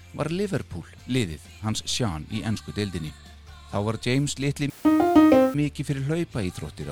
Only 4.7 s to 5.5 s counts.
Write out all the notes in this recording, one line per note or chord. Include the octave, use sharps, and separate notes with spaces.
D#4
F4
D#4
C4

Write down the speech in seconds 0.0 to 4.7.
var Liverpool liðið hans Sean í ennsku deildinni. Þá var James litli